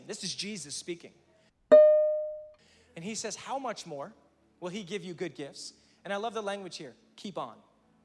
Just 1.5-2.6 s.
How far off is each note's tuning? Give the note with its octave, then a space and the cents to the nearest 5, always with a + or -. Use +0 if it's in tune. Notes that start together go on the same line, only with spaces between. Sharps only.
D#5 -35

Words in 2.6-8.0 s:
And he says, How much more will he give you good gifts? And I love the language here keep on.